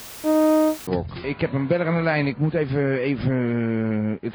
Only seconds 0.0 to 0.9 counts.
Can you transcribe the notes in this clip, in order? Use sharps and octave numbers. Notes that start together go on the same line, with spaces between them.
D#4